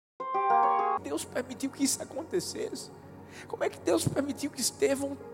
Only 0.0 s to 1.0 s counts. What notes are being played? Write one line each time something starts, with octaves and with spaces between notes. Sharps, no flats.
C5
G4
A#3
C#5
G#4